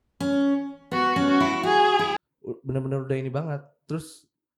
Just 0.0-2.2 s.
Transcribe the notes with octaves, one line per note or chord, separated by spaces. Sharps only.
C#4
B3 F#4
C#4
F#4
E4
F#4 G#4
E4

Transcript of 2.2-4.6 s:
benar-benar udah ini banget. Terus